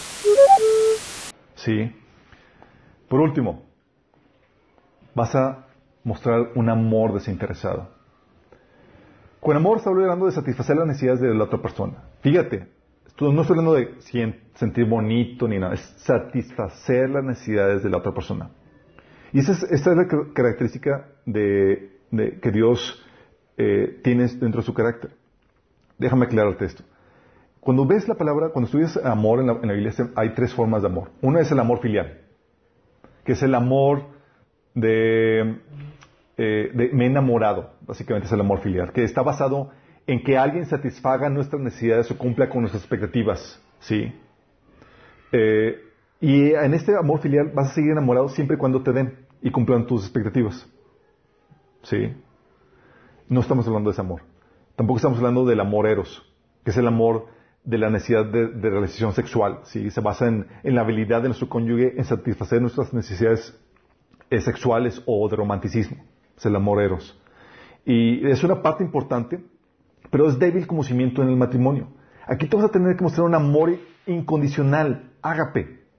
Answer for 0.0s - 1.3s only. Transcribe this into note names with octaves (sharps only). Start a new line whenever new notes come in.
G#4
C#5
G5
A4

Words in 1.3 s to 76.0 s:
¿Sí? Por último, vas a mostrar un amor desinteresado. Con amor está hablando de satisfacer las necesidades de la otra persona. Fíjate, no estoy hablando de sentir bonito ni nada, es satisfacer las necesidades de la otra persona. Y esa es, esta es la característica de, que Dios eh, tiene dentro de su carácter. Déjame aclararte esto. Cuando ves la palabra, cuando estudias amor en la, en la Biblia, hay tres formas de amor. Una es el amor filial, que es el amor de, eh, me he enamorado, básicamente es el amor filial, que está basado en que alguien satisfaga nuestras necesidades o cumpla con nuestras expectativas, ¿sí? Eh, y en este amor filial vas a seguir enamorado siempre y cuando te den y cumplan tus expectativas, ¿sí? No estamos hablando de ese amor. Tampoco estamos hablando del amor eros, que es el amor de la necesidad de, realización sexual, ¿sí? Se basa en, la habilidad de nuestro cónyuge en satisfacer nuestras necesidades eh, sexuales o de romanticismo. Es el amor eros. Y es una parte importante pero es débil como cimiento en el matrimonio. Aquí te a tener que mostrar un amor incondicional, ágape,